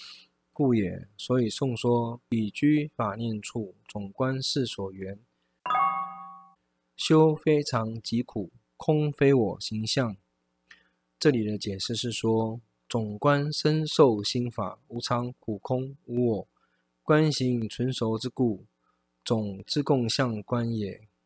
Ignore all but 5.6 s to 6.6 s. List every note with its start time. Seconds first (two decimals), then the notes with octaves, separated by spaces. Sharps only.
5.66 B5
5.70 D#6
5.75 G5
5.79 C#6